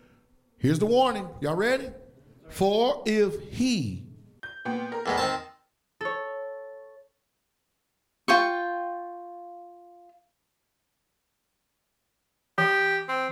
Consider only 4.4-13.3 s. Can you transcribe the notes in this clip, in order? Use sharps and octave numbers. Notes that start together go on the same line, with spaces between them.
G6
A#2 B3 G5
A#4
E2 A2 G#3
D#3 C4 C5 A5
A4 C#5
F4 G5 C#6
E3 G4
C4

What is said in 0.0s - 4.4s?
Here's the warning. Y'all ready? For if he